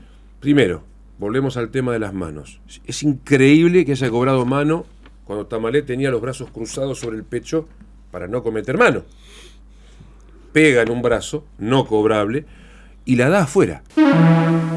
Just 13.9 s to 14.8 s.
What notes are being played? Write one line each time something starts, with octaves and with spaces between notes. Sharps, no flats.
D#4
C#4
E3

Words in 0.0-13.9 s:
primero, volvemos al tema de las manos. Es increíble que haya cobrado mano cuando Tamalé tenía los brazos cruzados sobre el pecho para no cometer mano. Pega en un brazo, no cobrable, y la da afuera.